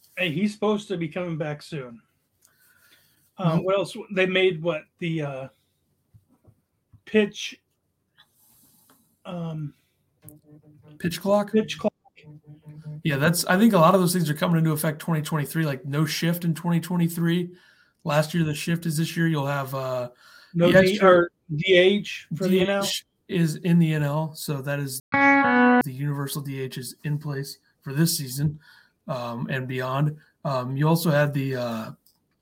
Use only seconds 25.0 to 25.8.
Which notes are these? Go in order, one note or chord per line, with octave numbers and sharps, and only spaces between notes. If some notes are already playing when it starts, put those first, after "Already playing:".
C#4
B3